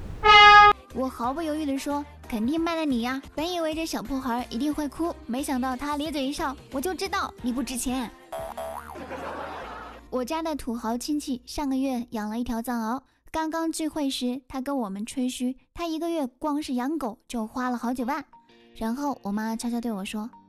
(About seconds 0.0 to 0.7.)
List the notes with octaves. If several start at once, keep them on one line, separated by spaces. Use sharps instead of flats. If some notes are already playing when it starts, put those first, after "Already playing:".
G#4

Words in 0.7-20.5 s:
我毫不犹豫地说：“肯定卖了你呀！”本以为这小破孩一定会哭，没想到他咧嘴一笑，我就知道你不值钱。我家的土豪亲戚上个月养了一条藏獒，刚刚聚会时，他跟我们吹嘘，他一个月光是养狗就花了好几万。然后我妈悄悄对我说